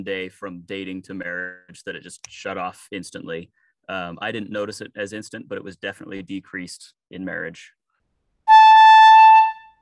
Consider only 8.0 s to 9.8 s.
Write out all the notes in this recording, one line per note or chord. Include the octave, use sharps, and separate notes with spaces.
A5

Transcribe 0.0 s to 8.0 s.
day from dating to marriage that it just shut off instantly. Um, I didn't notice it as instant, but it was definitely decreased in marriage